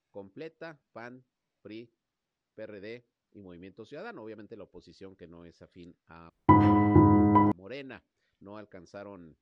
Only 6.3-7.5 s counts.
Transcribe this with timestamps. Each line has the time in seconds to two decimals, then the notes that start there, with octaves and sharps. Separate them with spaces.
6.49 G#2 B5
6.95 G#2
7.35 B5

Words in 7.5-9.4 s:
Morena. No alcanzaron